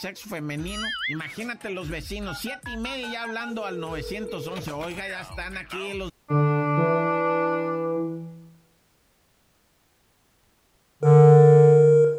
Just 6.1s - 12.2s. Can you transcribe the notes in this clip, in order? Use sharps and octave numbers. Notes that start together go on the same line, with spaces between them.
D3 D4
E3
D3 A#4